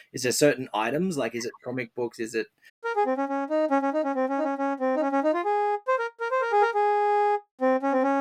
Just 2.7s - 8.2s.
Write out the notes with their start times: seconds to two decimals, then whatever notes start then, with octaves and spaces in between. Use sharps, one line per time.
2.85 A#4
2.96 G#4
3.06 C4
3.17 C#4
3.29 C#4
3.50 D#4
3.71 C#4
3.82 C#4
3.94 D#4
4.04 C#4
4.15 C4
4.29 C#4
4.39 D#4
4.44 C#4
4.58 C#4
4.80 C4
4.96 D#4
5.01 C#4
5.12 C#4
5.24 D#4
5.34 F4
5.44 G#4
5.88 C5
5.99 A#4
6.20 A#4
6.31 C5
6.42 A#4
6.52 G#4
6.62 A#4
6.74 G#4
7.61 C4
7.83 C#4
7.93 C4
8.03 C#4